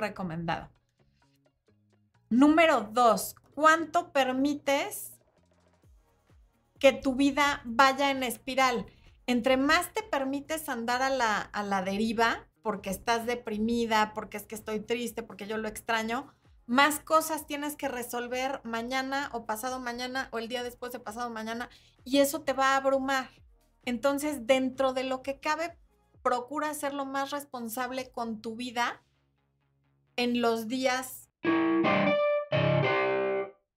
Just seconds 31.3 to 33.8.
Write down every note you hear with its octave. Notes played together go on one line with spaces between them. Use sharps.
E4 A#4
G3 D4 C5 D5 D#5 G5
D5
C#3 D5 D#5
G4 C5 D5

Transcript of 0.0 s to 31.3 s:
recomendado. Número dos, ¿cuánto permites que tu vida vaya en espiral? Entre más te permites andar a la, a la deriva, porque estás deprimida, porque es que estoy triste, porque yo lo extraño, más cosas tienes que resolver mañana o pasado mañana o el día después de pasado mañana y eso te va a abrumar. Entonces, dentro de lo que cabe, procura ser lo más responsable con tu vida en los días